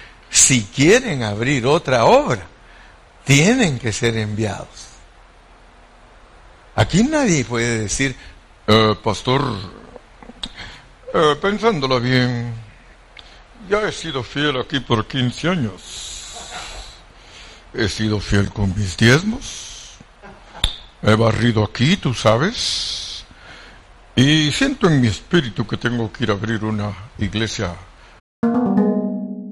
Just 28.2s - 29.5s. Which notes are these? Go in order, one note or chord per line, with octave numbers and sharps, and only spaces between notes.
A#3
B3
G3
G#3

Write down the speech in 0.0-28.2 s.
si quieren abrir otra obra, tienen que ser enviados. Aquí nadie puede decir, eh, pastor, eh, pensándolo bien, ya he sido fiel aquí por 15 años. He sido fiel con mis diezmos. He barrido aquí, tú sabes. Y siento en mi espíritu que tengo que ir a abrir una iglesia